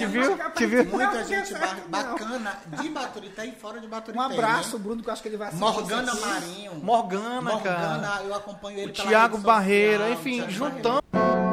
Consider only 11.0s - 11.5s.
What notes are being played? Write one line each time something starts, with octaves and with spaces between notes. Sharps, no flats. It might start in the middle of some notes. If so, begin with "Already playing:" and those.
F#3 A3 B3 F#4 C5 E5